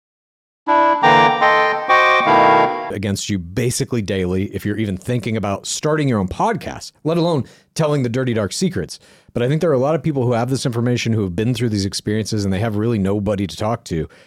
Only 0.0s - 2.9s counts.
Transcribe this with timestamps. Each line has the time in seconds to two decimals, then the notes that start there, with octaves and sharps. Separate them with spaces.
0.68 D4 E4
1.03 D3 E3 A#3 G5 A#5 D6
1.41 A4 D#5 G5 C6
1.89 F#4 C5 D#5 G5 C#6 D6
2.26 B2 D#3 A3 E4 F5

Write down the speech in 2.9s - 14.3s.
against you basically daily. If you're even thinking about starting your own podcast, let alone telling the dirty dark secrets. But I think there are a lot of people who have this information who have been through these experiences and they have really nobody to talk to.